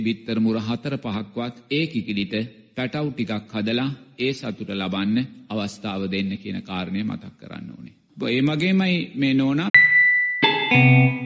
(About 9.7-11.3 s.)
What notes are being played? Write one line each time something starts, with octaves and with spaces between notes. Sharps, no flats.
B6
G#4 A5
C3 B3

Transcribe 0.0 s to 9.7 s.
බිත්තර මුර හතර පහක්වත් ඒ කිකිලිට පැටව් ටිකක් හදලා ඒ සතුට ලබන්න අවස්ථාව දෙන්න කියන කාරණය මතක් කරන්න ඕනේ. ඒ මගේමයි මේ නෝනා